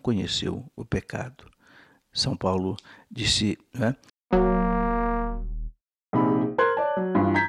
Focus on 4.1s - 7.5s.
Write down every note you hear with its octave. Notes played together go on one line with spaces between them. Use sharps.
D#1 F#3 A#3
A#1 C3 D#4 G#4 B5
A#4 C5 C6 F#6 G#6
C#5 D5 A5
F#3
G2 E3 F4
A#5 G6 G#6 B6